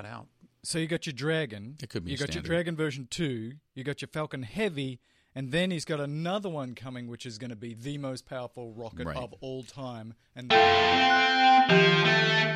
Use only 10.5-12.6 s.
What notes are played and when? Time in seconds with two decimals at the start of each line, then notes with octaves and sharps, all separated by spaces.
10.51 A3 F4 A4 G5
10.92 C4
11.10 F#6
11.70 D#3 F3 G4
12.05 A3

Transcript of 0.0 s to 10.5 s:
out. So you got your Dragon. It could be You got standard. your Dragon version 2. You got your Falcon Heavy. And then he's got another one coming, which is going to be the most powerful rocket Right. of all time. And